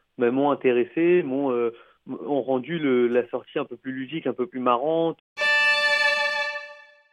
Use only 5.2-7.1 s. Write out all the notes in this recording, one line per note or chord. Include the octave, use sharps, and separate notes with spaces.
D5 A5